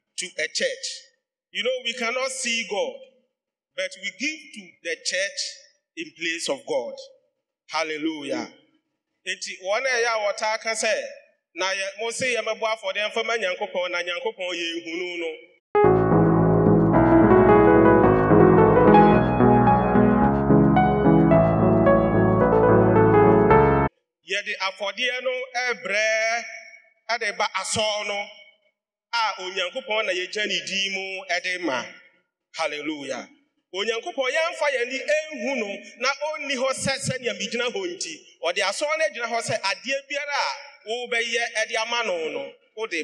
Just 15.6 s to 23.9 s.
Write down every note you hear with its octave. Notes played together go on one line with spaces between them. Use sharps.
G#4
A1 F#4
G#2 E3 G#3
A1
G#2 E3 G#3
B1 E4
E4
A2 G#3
F#4
B1 G#4
B4
A2 G#3
B4
G#1 F#4
G#2 E3 G#3
F#4
G#1 A4
B4
G#2 E3 G#3
G#5
B1
B2 G#3
B1 G#5
B2 G#3
C#2
C#3 E3 G#3
C#2 F#5
C#3 E3 G#3
A1 E5
A2 F#3
A1 C#5
A2 F#3
A1 B4
A4
B4
A2 F#3
A1 A4
G#4
A2 F#3
G#4
C#2 A4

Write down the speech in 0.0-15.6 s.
to a church. You know, we cannot see God, but we give to the church in place of God.